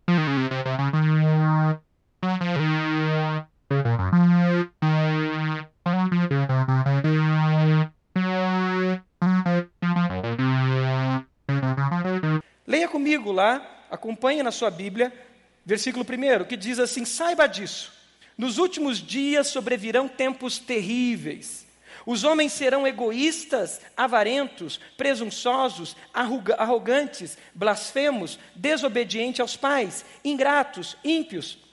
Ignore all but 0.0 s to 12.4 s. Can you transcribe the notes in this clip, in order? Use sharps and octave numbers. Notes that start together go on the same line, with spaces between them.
F3
D#3
C#3
C3
C3
C3
C#3
D#3
F#3
F3
C#3
D#3
C#3
A#2
F#2
F3
D#3
F3
F#3
F3
C#3
C3
C3
C#3
D#3
F#3
F3
F#3
F3
F3
F3
F#2
A#2
C3
C#3
C3
C#3
F3
F#3
D#3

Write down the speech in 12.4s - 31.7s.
Leia comigo lá, acompanhe na sua Bíblia, versículo 1, que diz assim: Saiba disso, nos últimos dias sobrevirão tempos terríveis. Os homens serão egoístas, avarentos, presunçosos, arrogantes, blasfemos, desobedientes aos pais, ingratos, ímpios,